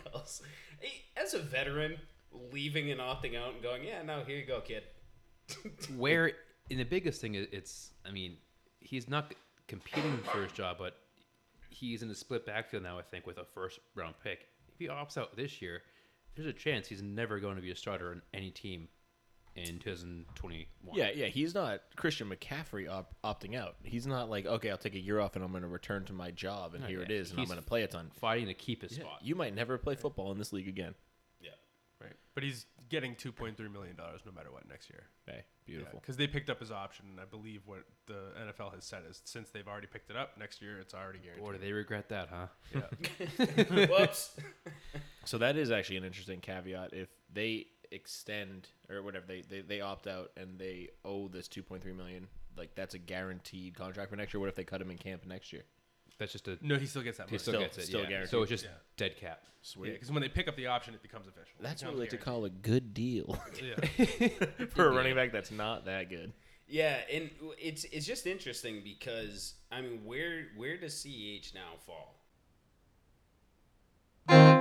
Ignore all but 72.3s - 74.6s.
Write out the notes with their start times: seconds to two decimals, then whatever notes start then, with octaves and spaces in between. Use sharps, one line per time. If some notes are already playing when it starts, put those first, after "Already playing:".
74.29 D#3 C4 F4